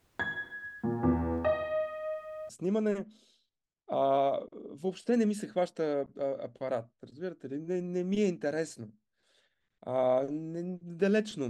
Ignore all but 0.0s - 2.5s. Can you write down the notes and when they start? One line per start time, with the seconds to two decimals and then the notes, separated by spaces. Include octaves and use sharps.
0.19 G#6
0.84 A#2
1.03 E2
1.45 D#5